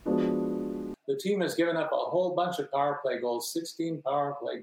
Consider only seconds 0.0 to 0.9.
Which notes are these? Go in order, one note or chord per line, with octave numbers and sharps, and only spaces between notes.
F3 G#3 B3 D4 F#4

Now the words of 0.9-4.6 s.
The team has given up a whole bunch of power play goals, 16 power play